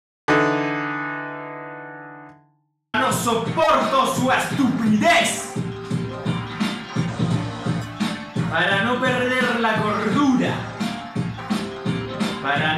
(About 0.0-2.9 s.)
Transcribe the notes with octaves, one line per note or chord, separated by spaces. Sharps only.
D3 E3 D#4